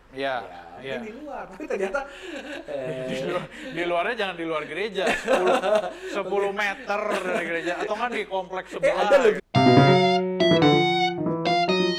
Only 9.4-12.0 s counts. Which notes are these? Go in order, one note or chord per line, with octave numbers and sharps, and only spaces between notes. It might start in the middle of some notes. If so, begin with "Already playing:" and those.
C3 F5
B2
C#3
F#3
F3 E5
E3
D3 F#5
F3
D#3
E3
F3 F5
F#3 D#5
F3